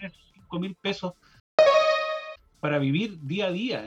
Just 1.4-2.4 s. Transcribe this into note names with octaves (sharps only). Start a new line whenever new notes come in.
D#5
C#5
D#5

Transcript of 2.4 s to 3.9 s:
para vivir día a día.